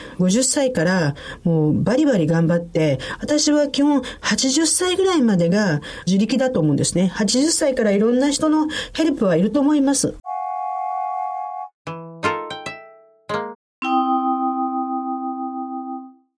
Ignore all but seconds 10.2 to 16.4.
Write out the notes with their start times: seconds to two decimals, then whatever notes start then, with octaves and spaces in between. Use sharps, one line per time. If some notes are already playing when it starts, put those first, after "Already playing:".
10.25 F5 F#5 G#5 C#6
11.87 E3
12.23 D#4 F4 A4 A#4
12.50 G5
12.66 E5
13.29 G#3 A#3
13.82 C4 E4 G5 D#6